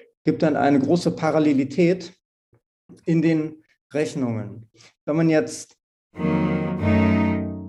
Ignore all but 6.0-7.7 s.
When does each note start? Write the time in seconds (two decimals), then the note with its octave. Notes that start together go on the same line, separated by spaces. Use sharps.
6.16 F2 D#3 F#3 A#3
6.79 F#2 D#3 A3 D#4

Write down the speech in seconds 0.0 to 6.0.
gibt dann eine große Parallelität in den Rechnungen. Wenn man jetzt